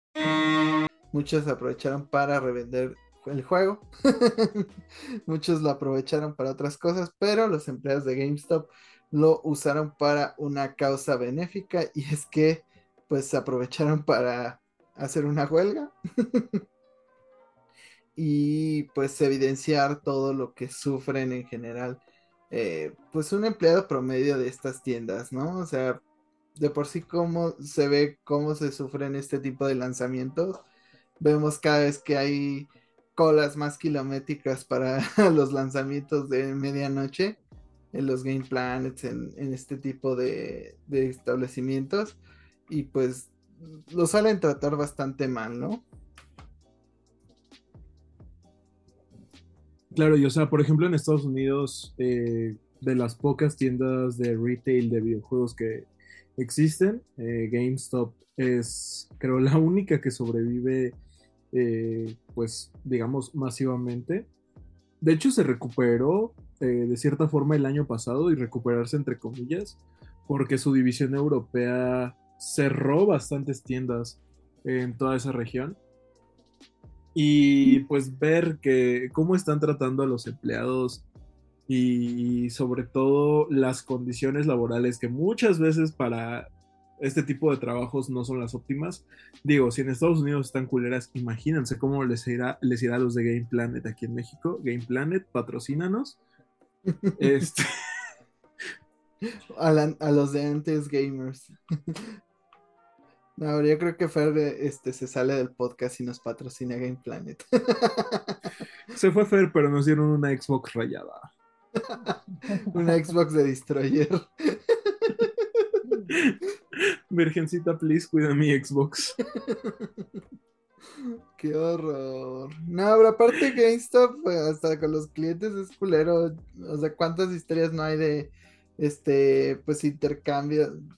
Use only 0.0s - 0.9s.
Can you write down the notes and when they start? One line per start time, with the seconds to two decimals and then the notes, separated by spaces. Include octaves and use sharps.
0.16 D#3 D#4